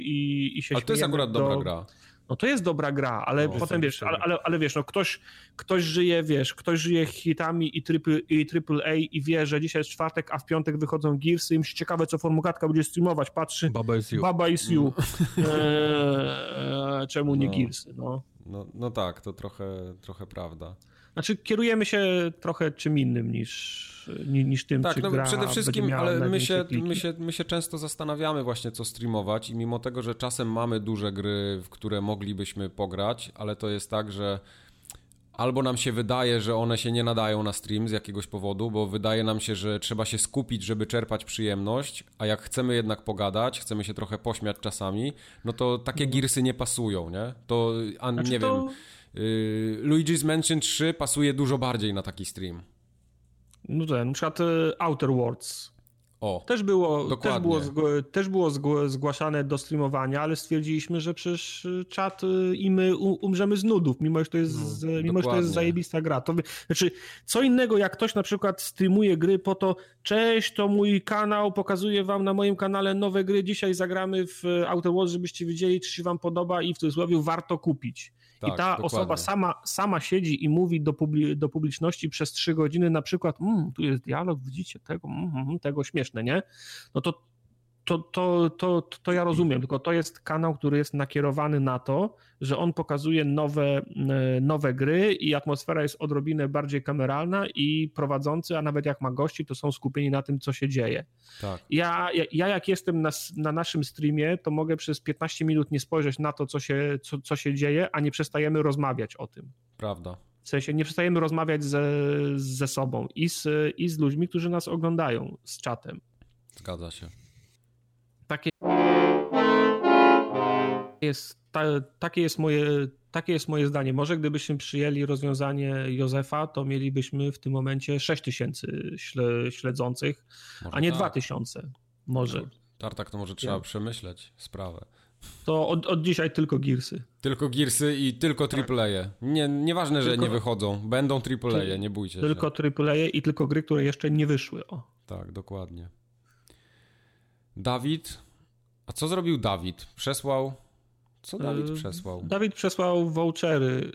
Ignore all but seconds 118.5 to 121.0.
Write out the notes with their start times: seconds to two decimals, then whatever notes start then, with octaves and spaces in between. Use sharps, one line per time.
118.63 D2 F3
119.32 D#3 A3 C4
119.81 G3 A3 C#4 E4 F4 G#4
120.30 G#2 C3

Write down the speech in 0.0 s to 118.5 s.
i, i się Ale to jest akurat do... dobra gra no to jest dobra gra, ale no, potem wiesz, ale, ale, ale, wiesz, no ktoś, ktoś żyje, wiesz, ktoś żyje hitami i triple, i triple A i wie, że dzisiaj jest czwartek, a w piątek wychodzą Gearsy i już ciekawe, co formugatka będzie streamować, patrzy, Baba is you. Baba is you. No. Eee, czemu nie no. Gearsy, no. no. No tak, to trochę, trochę prawda. Znaczy kierujemy się trochę czym innym niż, niż tym, tak, czy no, gra przede wszystkim, ale my się, my, się, my się często zastanawiamy właśnie co streamować i mimo tego, że czasem mamy duże gry, w które moglibyśmy pograć, ale to jest tak, że albo nam się wydaje, że one się nie nadają na stream z jakiegoś powodu, bo wydaje nam się, że trzeba się skupić, żeby czerpać przyjemność, a jak chcemy jednak pogadać, chcemy się trochę pośmiać czasami, no to takie mhm. girsy nie pasują, nie? To, a znaczy nie to... wiem Luigi's Mansion 3 pasuje dużo bardziej na taki stream. No ten, na przykład y, Outer Worlds. O, też było, też było, też było zgłaszane do streamowania, ale stwierdziliśmy, że przecież y, czat y, i my umrzemy z nudów, mimo że to jest, no, mimo, że to jest zajebista gra. To, znaczy, co innego, jak ktoś na przykład streamuje gry po to, cześć, to mój kanał, pokazuję wam na moim kanale nowe gry, dzisiaj zagramy w Outer Worlds, żebyście wiedzieli, czy się wam podoba i w cudzysłowie warto kupić. Tak, I ta dokładnie. osoba sama, sama siedzi i mówi do, publi do publiczności przez trzy godziny na przykład, mmm, tu jest dialog, widzicie tego, mm, tego śmieszne, nie? No to to, to, to, to ja rozumiem, tylko to jest kanał, który jest nakierowany na to, że on pokazuje nowe, e, nowe gry i atmosfera jest odrobinę bardziej kameralna i prowadzący, a nawet jak ma gości, to są skupieni na tym, co się dzieje. Tak. Ja, ja, ja jak jestem na, na naszym streamie, to mogę przez 15 minut nie spojrzeć na to, co się, co, co się dzieje, a nie przestajemy rozmawiać o tym. Prawda. W sensie nie przestajemy rozmawiać ze, ze sobą i z, i z ludźmi, którzy nas oglądają, z czatem. Zgadza się takie